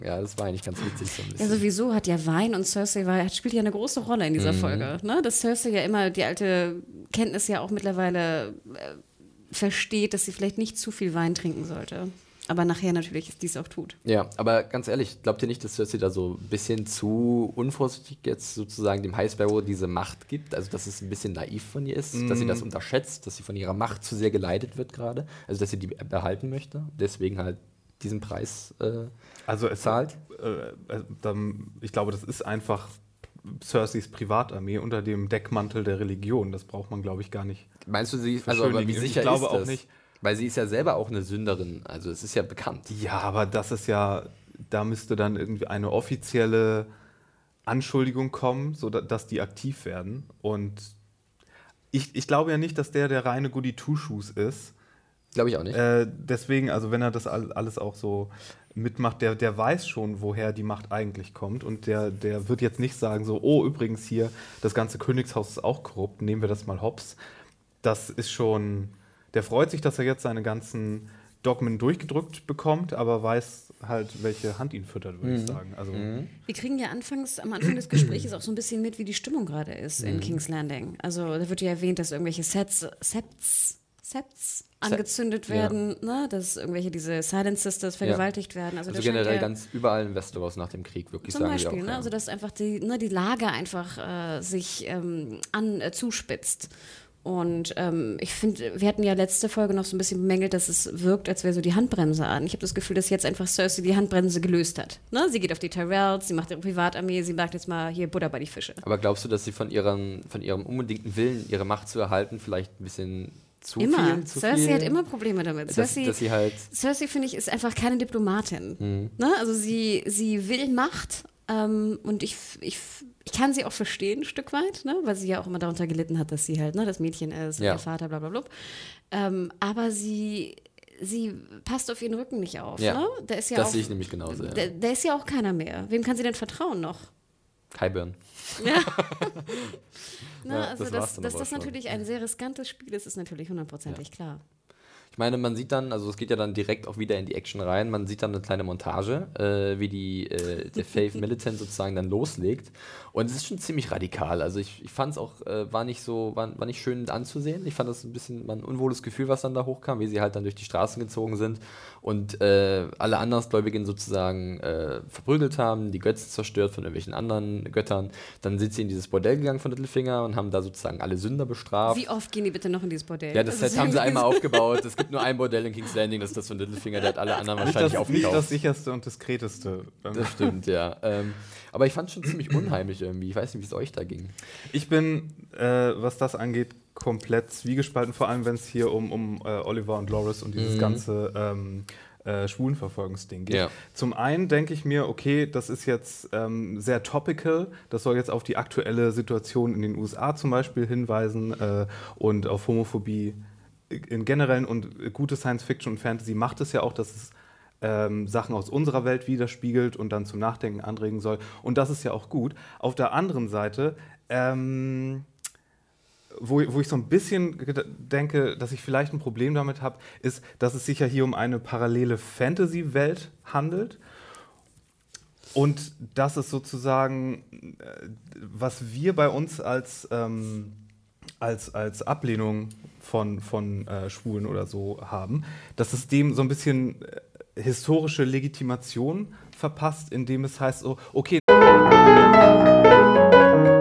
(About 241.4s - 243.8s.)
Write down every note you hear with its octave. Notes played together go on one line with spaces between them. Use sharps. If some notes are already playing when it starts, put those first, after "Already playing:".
G#3 B4
A4
B1 B4
B1
A4
B2 G#4
A4
G#3
E5
B1 D#5
B1
D#5
B2
A4
B4
G#3
F#2 C#5
C#4 B4
C#5
D#3
C#5